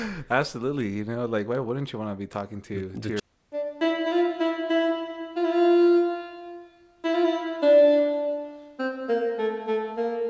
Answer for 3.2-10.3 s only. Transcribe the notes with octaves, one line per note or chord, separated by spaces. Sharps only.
D4
E4
E4
F4
E4
E4
F4
E4
F4
E4
F4
E4
D4
C4
A#3
A3
A3
A#3